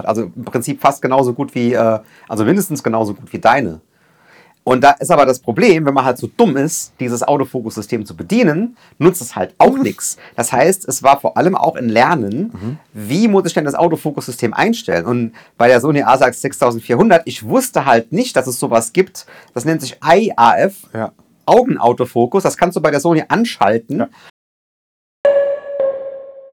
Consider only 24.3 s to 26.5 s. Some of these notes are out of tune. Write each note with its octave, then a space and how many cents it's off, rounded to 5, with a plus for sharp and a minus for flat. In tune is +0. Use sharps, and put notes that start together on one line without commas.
C#5 +30
C#5 -40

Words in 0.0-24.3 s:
hat. Also im Prinzip fast genauso gut wie, äh, also mindestens genauso gut wie deine. Und da ist aber das Problem, wenn man halt so dumm ist, dieses Autofokussystem zu bedienen, nutzt es halt auch nichts. Das heißt, es war vor allem auch ein Lernen, mhm. wie muss ich denn das Autofokussystem einstellen? Und bei der Sony ASAX 6400, ich wusste halt nicht, dass es sowas gibt. Das nennt sich IAF. Ja. Augenautofokus, das kannst du bei der Sony anschalten ja.